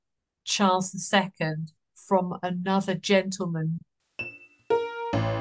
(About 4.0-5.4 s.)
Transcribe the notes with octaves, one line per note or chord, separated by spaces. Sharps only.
E7
A#4
A1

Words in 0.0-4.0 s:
Charles II from another gentleman